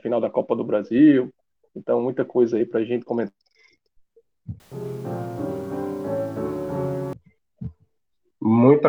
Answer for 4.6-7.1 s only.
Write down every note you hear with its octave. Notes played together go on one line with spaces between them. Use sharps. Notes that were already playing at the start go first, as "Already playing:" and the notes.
C3 F3 G#3
A#2 F3 A3 C4
F#2 D#3 G3
D3 G3 C4
A2 E3 A3 C#4
D#2 D3 F#3 A3
F2 C#3 F#3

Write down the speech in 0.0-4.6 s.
final da Copa do Brasil. Então, muita coisa aí para a gente comentar.